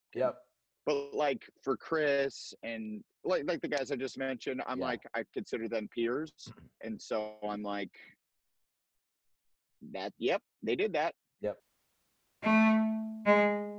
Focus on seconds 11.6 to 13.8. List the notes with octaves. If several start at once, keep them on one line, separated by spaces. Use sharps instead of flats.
A3
G#3